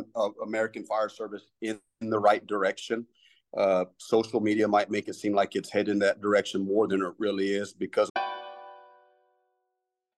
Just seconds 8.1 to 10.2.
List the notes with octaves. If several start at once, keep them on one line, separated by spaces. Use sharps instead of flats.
F#4 B4 D5 G5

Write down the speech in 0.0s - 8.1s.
a American Fire Service in, in the right direction. Uh, social media might make it seem like it's headed in that direction more than it really is, because